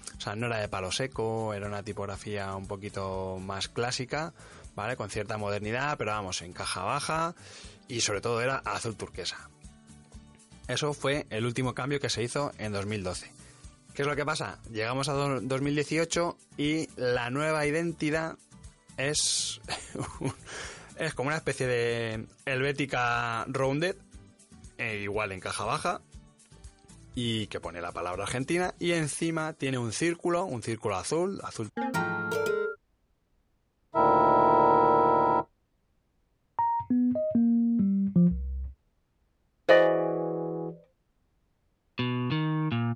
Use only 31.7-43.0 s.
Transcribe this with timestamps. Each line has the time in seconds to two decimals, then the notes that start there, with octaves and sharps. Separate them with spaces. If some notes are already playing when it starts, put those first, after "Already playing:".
31.77 A#3 C4 G#5
31.94 G#2 E3 F3 A3 G5 A#5 F6
32.31 G#2 F3 A4 A#4 D5
32.46 G#3
33.95 D2 A#2 D#3 E4 A#4 E5
36.59 A#5
36.90 B3
37.15 D#5
37.35 A#3
37.79 G3
38.16 F3
38.31 C2
39.69 E3 F#4 G#4 B4 C5 D5 D#5
41.99 B2
42.31 D#3
42.72 A#2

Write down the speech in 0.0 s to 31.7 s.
O sea, no era de palo seco, era una tipografía un poquito más clásica, ¿vale? Con cierta modernidad, pero vamos, en caja baja y sobre todo era azul turquesa. Eso fue el último cambio que se hizo en 2012. ¿Qué es lo que pasa? Llegamos a 2018 y la nueva identidad es, es como una especie de Helvética Rounded, e igual en caja baja, y que pone la palabra Argentina y encima tiene un círculo, un círculo azul, azul